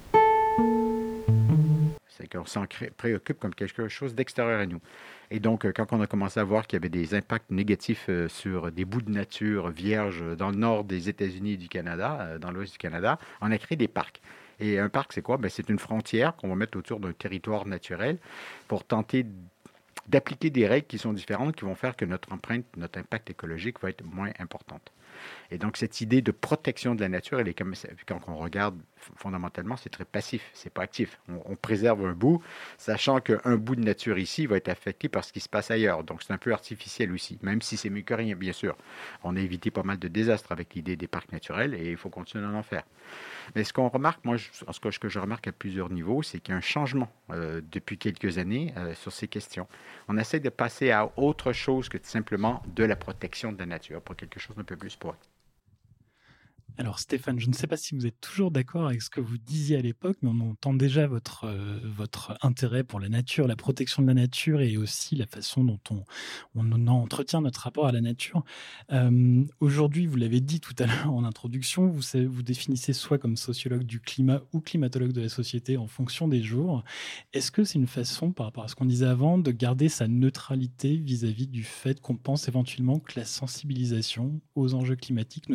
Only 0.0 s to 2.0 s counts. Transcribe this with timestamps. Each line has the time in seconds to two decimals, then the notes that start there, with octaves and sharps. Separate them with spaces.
0.14 A4
0.58 A#3
1.28 A2
1.49 D3 D#3